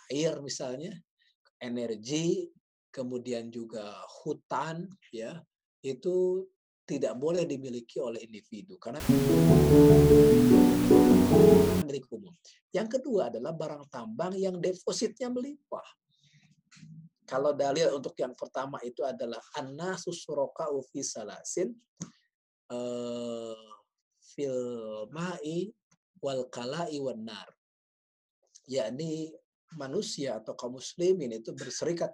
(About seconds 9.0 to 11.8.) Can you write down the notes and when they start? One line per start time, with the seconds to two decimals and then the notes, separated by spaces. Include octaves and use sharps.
9.09 C#3
9.29 E3 B3
9.49 D2
9.70 D3 A3 D4
9.89 D2
10.10 D3 A3 D4
10.30 B2
10.50 F#3 B3 D4 F#4
10.70 B2
10.90 F#3 B3 D4 F#4
11.11 F#2
11.30 D3 A3 E4 G#4
11.50 F#2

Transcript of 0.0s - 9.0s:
air misalnya, energi, kemudian juga hutan, ya itu tidak boleh dimiliki oleh individu karena